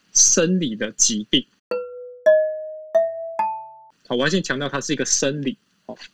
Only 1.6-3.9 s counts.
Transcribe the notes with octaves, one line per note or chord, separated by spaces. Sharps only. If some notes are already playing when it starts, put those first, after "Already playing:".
B4
D#5
E5
A5